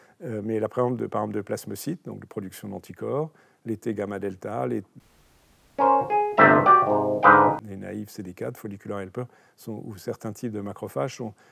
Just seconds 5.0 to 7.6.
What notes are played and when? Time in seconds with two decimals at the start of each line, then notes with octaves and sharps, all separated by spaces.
5.79 C#4 A#4 C5
6.10 G#4
6.37 G1 C3 A3 C4 E5 A#5
6.66 F#4 G4 D5
6.87 G#2 C3
7.23 G#2 D3 B4 D#5 F5 G5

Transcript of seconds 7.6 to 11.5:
naïfs CD4, folliculaires helper, ou certains types de macrophages sont